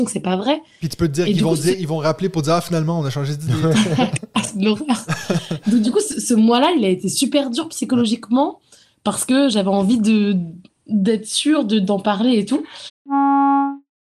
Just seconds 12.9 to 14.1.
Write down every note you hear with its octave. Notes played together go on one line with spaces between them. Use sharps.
C#4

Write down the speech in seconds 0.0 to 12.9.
que c'est pas vrai. Puis tu peux te dire qu'ils vont, dire, ils vont rappeler pour dire ah, finalement, on a changé d'idée. Ah, c'est de l'horreur. Donc du coup, ce, ce mois-là, il a été super dur psychologiquement parce que j'avais envie de d'être sûre de d'en parler et tout.